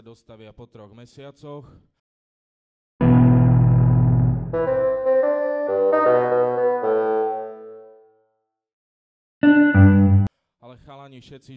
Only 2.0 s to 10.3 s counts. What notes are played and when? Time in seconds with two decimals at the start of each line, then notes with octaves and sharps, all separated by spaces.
3.01 G#1 B2 E3 B3
4.53 E3
4.67 C4
5.06 C4
5.23 D4
5.68 G2
5.92 D#4
6.06 B2
6.31 B2
6.57 B3
6.82 A2
9.43 D4
9.74 G2